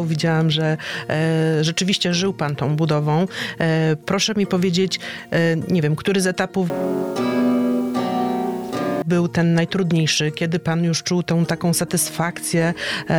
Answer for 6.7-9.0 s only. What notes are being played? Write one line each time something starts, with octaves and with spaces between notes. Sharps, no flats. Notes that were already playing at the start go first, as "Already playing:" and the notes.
Already playing: F2 C#3 F#3 A3
E2 B2 G3 E4
B2 F#3 A3 G4
F#2 D3 F3